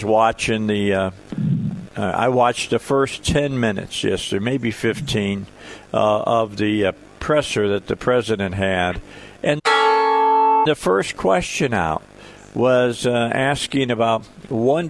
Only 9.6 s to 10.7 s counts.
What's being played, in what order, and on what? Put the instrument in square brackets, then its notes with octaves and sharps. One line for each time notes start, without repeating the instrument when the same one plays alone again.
[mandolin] A#3 C#4 A4 G#5